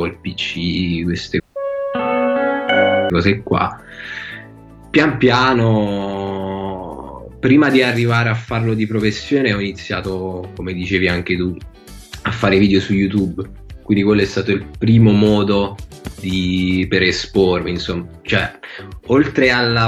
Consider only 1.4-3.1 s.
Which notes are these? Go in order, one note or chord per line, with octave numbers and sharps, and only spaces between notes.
C#5
B3 A4
B3 C#4
G2 C#5 F#5 F#6 C#7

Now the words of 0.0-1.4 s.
col PC, queste